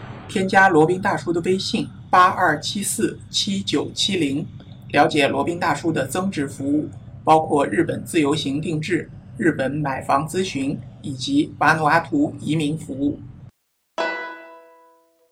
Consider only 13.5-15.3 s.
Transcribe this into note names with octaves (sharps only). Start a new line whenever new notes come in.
E4 B4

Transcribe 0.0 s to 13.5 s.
添加罗宾大叔的微信八二七四七九七零，了解罗宾大叔的增值服务，包括日本自由行定制、日本买房咨询以及瓦努阿图移民服务。